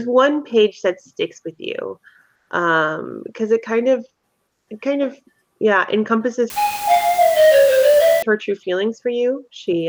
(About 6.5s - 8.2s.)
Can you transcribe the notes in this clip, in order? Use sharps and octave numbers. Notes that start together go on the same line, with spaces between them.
G#5
F5
E5
D#5
C#5
C5
D5
E5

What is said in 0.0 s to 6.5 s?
one page that sticks with you because it kind of, it kind of, yeah, encompasses